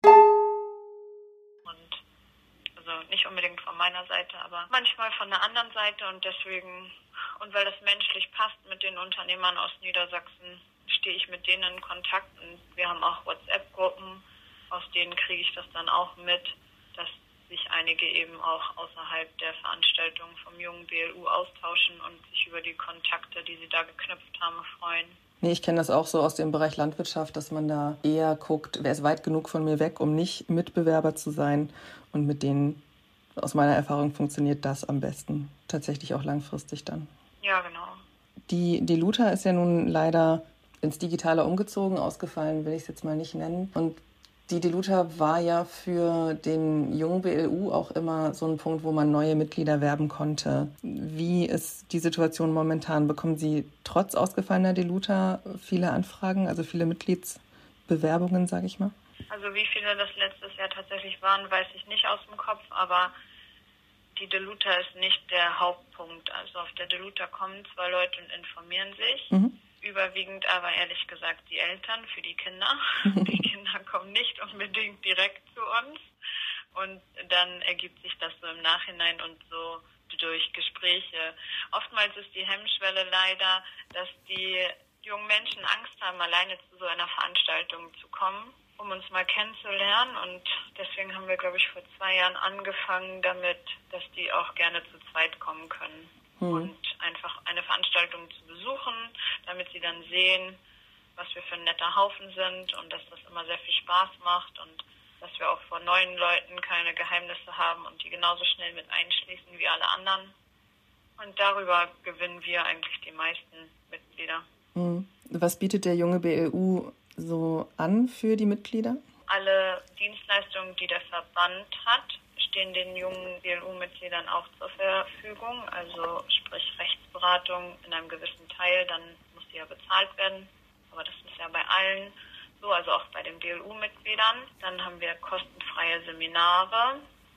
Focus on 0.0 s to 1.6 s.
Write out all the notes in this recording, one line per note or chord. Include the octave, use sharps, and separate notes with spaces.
G#4 A5